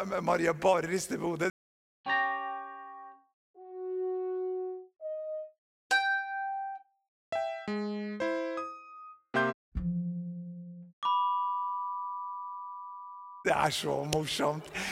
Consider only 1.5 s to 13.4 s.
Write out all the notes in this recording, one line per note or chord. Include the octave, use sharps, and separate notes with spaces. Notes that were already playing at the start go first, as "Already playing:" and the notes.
C#4 G4 G5 A#5 C#6 A#6
F#4
D#5
G5
E5 G5
G#3
E4 C5
D#6
C3 A#3 G4 E5 C6 G6
E3 F3
B5 D6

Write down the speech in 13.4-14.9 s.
Det er så morsomt.